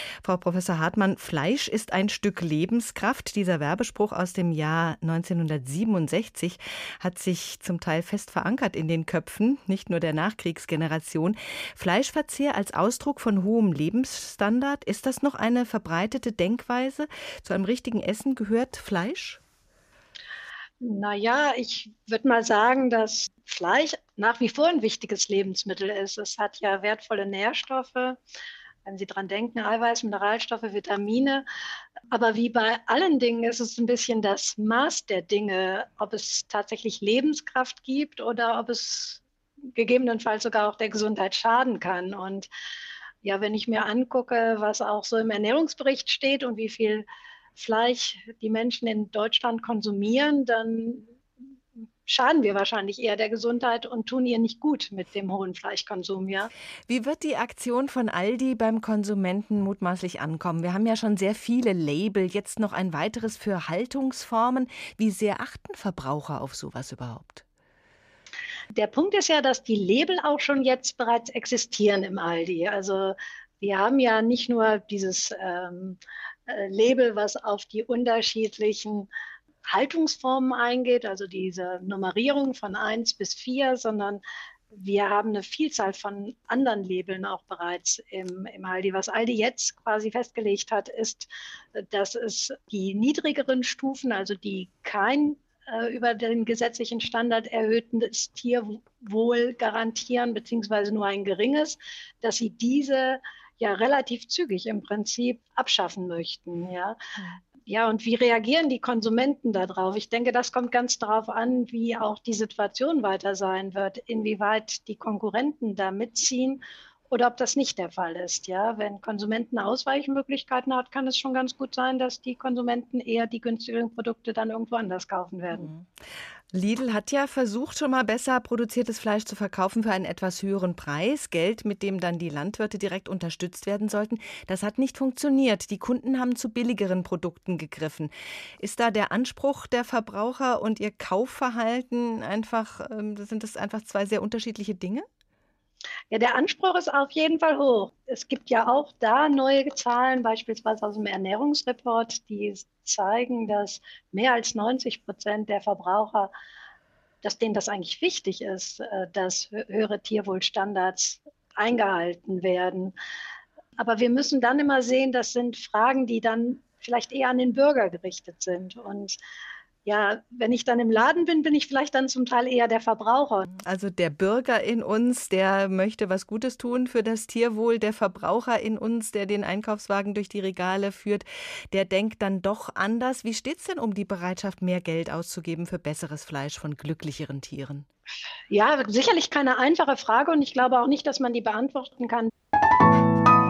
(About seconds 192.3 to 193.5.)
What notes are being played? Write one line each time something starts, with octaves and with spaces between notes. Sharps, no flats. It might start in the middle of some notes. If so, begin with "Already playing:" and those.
G#5
A5
B5
A2 E3 B3 A5 C#6
B5 D#6